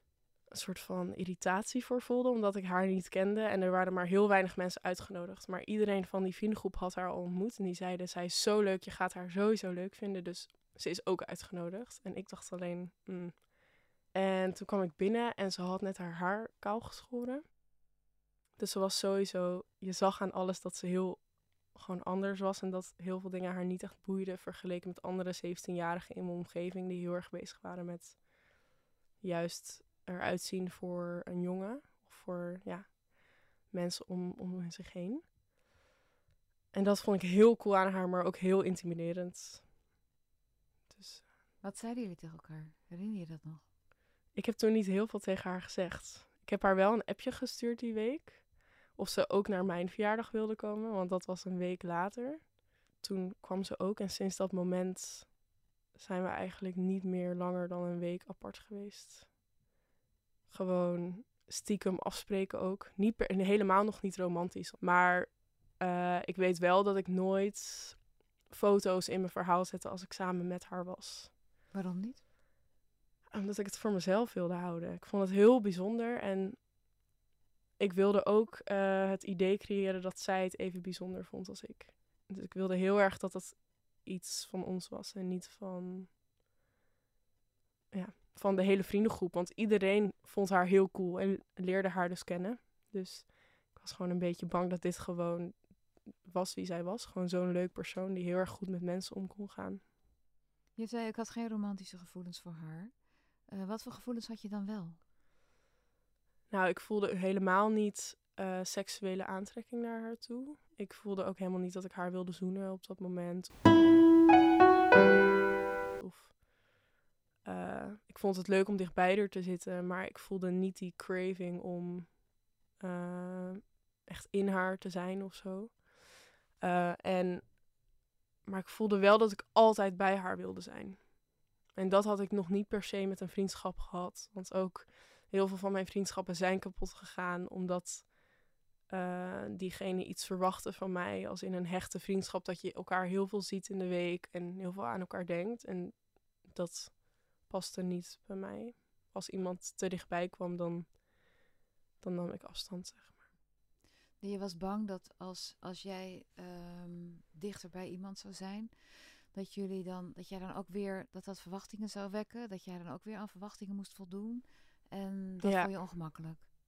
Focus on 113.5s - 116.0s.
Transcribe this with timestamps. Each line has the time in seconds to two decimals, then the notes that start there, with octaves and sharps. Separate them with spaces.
113.65 E4 B5
114.29 F#5 G#5
114.60 F#4
114.92 G3 B4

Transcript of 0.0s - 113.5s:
een soort van irritatie voor voelde, omdat ik haar niet kende. En er waren maar heel weinig mensen uitgenodigd. Maar iedereen van die vriendengroep had haar al ontmoet. En die zeiden, zij is zo leuk, je gaat haar sowieso leuk vinden. Dus ze is ook uitgenodigd. En ik dacht alleen, mm. En toen kwam ik binnen en ze had net haar haar kaal geschoren. Dus ze was sowieso, je zag aan alles dat ze heel gewoon anders was. En dat heel veel dingen haar niet echt boeiden vergeleken met andere 17-jarigen in mijn omgeving. Die heel erg bezig waren met juist eruit zien voor een jongen. Of voor ja, mensen om, om zich heen. En dat vond ik heel cool aan haar, maar ook heel intimiderend. Dus, Wat zeiden jullie tegen elkaar? Herinner je dat nog? Ik heb toen niet heel veel tegen haar gezegd. Ik heb haar wel een appje gestuurd die week. Of ze ook naar mijn verjaardag wilde komen, want dat was een week later. Toen kwam ze ook en sinds dat moment zijn we eigenlijk niet meer langer dan een week apart geweest. Gewoon stiekem afspreken ook. Niet per, helemaal nog niet romantisch. Maar uh, ik weet wel dat ik nooit foto's in mijn verhaal zette als ik samen met haar was. Waarom niet? Omdat ik het voor mezelf wilde houden. Ik vond het heel bijzonder en ik wilde ook uh, het idee creëren dat zij het even bijzonder vond als ik. Dus ik wilde heel erg dat het iets van ons was en niet van, ja, van de hele vriendengroep. Want iedereen vond haar heel cool en leerde haar dus kennen. Dus ik was gewoon een beetje bang dat dit gewoon was wie zij was. Gewoon zo'n leuk persoon die heel erg goed met mensen om kon gaan. Je zei, ik had geen romantische gevoelens voor haar. Uh, wat voor gevoelens had je dan wel? Nou, ik voelde helemaal niet uh, seksuele aantrekking naar haar toe. Ik voelde ook helemaal niet dat ik haar wilde zoenen op dat moment.